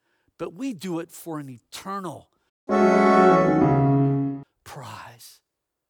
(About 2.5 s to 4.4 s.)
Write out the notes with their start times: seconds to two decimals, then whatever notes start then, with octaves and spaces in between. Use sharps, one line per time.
2.69 G#3 C#4 F#4 A4 E5
2.81 F#3
2.93 G#3
3.04 G#3
3.16 F#3
3.30 E3
3.47 D#3
3.61 C#3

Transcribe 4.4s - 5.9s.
prize.